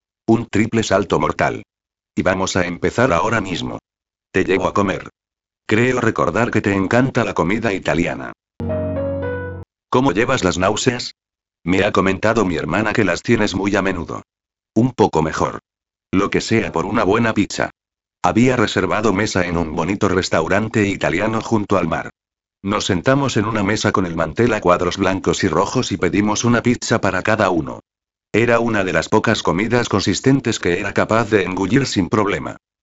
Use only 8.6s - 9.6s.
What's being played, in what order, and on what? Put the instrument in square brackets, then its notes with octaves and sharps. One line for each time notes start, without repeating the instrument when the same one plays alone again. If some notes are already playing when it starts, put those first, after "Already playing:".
Already playing: [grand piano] F#2 C#3 E3 A#3
D#5
C#5
B4